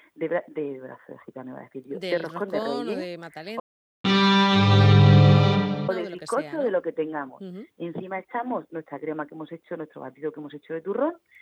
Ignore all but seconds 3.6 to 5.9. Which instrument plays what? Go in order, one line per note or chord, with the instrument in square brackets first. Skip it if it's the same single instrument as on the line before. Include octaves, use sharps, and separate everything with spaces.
[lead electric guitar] G3
[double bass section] G#2 D3